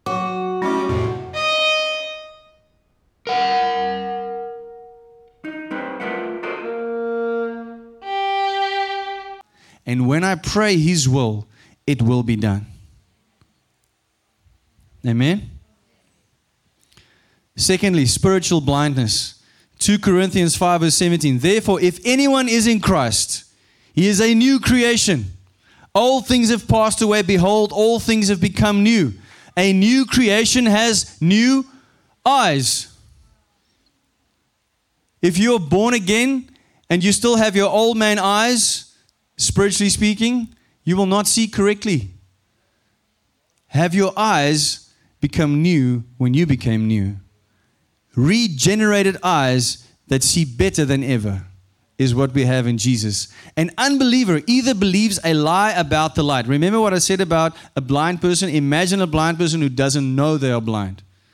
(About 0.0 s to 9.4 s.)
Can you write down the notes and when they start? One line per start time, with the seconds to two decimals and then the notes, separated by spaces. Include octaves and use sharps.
0.06 F#3 F#4
0.62 G3 A3 C#4 E4 D6
0.89 F2 A2 C3
1.35 D#5
3.27 A#4 F#5
5.45 D#4
5.71 G3 C4 B4 C5
6.00 A3 F4 A#4 B4 E5 F#5
6.43 F4 F#4 A4 A#4 C5 D#5
6.63 A#3
8.04 G4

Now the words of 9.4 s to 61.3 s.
And when I pray his will, it will be done. Amen. Secondly, spiritual blindness. 2 Corinthians 5 verse 17. Therefore, if anyone is in Christ, he is a new creation. Old things have passed away. Behold, all things have become new. A new creation has new eyes. If you're born again and you still have your old man eyes, spiritually speaking, you will not see correctly. Have your eyes become new when you became new? Regenerated eyes that see better than ever is what we have in Jesus. An unbeliever either believes a lie about the light. Remember what I said about a blind person? Imagine a blind person who doesn't know they are blind.